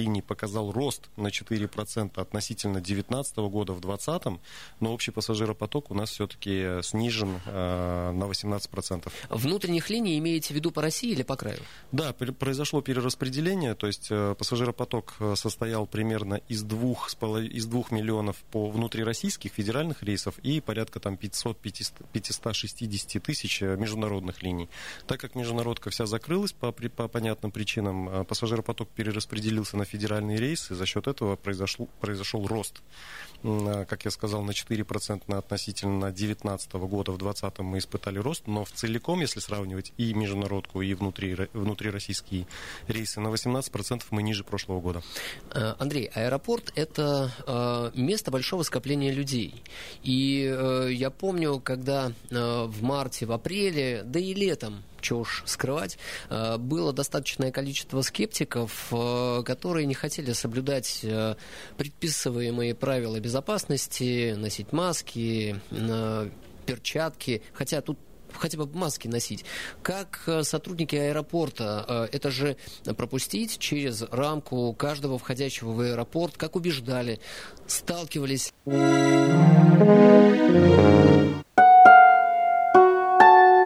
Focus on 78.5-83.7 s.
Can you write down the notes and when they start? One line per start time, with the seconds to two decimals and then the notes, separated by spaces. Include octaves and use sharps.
78.67 C#3 E4 F5 B6
79.23 D#3 F3
79.80 G#3 B3 D#4
80.48 F#2 D3 F3 A#4
80.77 G#2
81.58 F#5
81.85 F5
82.74 F#4
83.20 A5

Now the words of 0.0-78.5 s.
линий показал рост на 4% относительно 2019 года в 2020, но общий пассажиропоток у нас все-таки снижен на 18%. Внутренних линий имеете в виду по России или по краю? Да, произошло перераспределение, то есть э, пассажиропоток э, состоял примерно из двух, из двух миллионов по внутрироссийских федеральных рейсов и порядка там 500-560 тысяч э, международных линий. Так как международка вся закрылась по, по понятным причинам, пассажиропоток перераспределился на федеральные рейсы, за счет этого произошел, произошел рост, как я сказал, на 4% относительно 2019 года, в 2020 мы испытали рост, но в целиком, если сравнивать и международку, и внутри, внутрироссийские рейсы на 18% мы ниже прошлого года. Э, Андрей, аэропорт– это э, место большого скопления людей. И э, я помню, когда в марте, в апреле, да и летом что уж скрывать, было достаточное количество скептиков, которые не хотели соблюдать предписываемые правила безопасности, носить маски, перчатки, хотя тут хотя бы маски носить. Как э, сотрудники аэропорта, э, это же пропустить через рамку каждого входящего в аэропорт, как убеждали, сталкивались